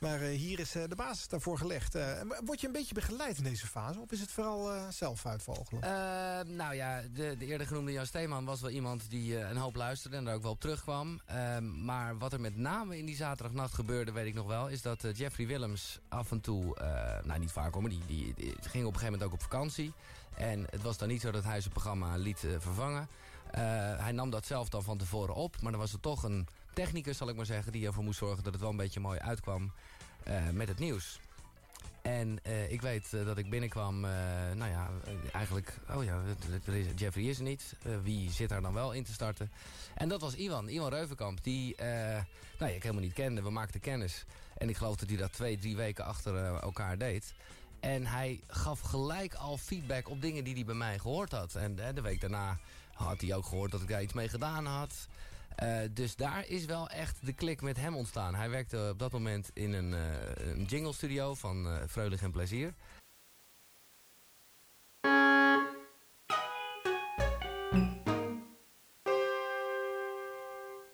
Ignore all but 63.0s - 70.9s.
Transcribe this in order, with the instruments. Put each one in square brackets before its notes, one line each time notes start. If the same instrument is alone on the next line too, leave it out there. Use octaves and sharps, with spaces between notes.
[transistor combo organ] C#4 G#4
[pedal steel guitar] G#4 B4 [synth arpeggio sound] D#5 F#5 D#6
[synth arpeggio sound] F#4 [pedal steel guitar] G#5
[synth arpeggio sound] A#1 C#5
[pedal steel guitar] G4 F#5
[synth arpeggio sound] B1 F#3 D#7
[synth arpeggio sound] G#2 G#3 D#4 [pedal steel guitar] A#3
[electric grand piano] G4 C5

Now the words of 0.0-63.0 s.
Maar eh, hier is eh, de basis daarvoor gelegd. Eh, word je een beetje begeleid in deze fase? Of is het vooral zelf uitvogelen? Eh, nou ja, de, de eerder genoemde Jan Steeman was wel iemand die een hoop luisterde en daar ook wel op terugkwam. Ehm, maar wat er met name in die zaterdagnacht gebeurde, weet ik nog wel, is dat Jeffrey Willems af en toe, nou niet vaak hoor, maar die, die, die ging op een gegeven moment ook op vakantie. En het was dan niet zo dat hij zijn programma liet vervangen. Hij nam dat zelf dan van tevoren op, maar dan was er toch een technicus, zal ik maar zeggen, die ervoor moest zorgen dat het wel een beetje mooi uitkwam eh, met het nieuws. En eh, ik weet eh, dat ik binnenkwam, nou ja, eigenlijk, oh ja, Jeffrey is er niet. Wie zit daar dan wel in te starten? En dat was Iwan, Iwan Reuvenkamp, die nou, ik helemaal niet kende. We maakten kennis. En ik geloof dat hij dat twee, drie weken achter elkaar deed. En hij gaf gelijk al feedback op dingen die hij bij mij gehoord had. En de week daarna had hij ook gehoord dat ik daar iets mee gedaan had. Eh, dus daar is wel echt de klik met hem ontstaan. Hij werkte op dat moment in een, een jingle studio van Freudig en Plezier.